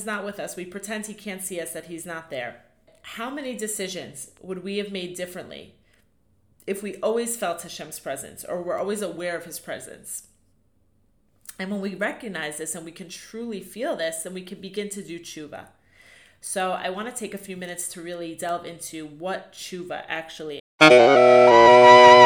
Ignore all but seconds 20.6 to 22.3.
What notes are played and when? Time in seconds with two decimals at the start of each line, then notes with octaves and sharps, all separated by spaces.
20.81 D#3 F#5
20.90 B2
20.99 A#2
21.08 C#3
21.16 B2 E5
21.50 A#2 B5
21.67 B2
21.84 B5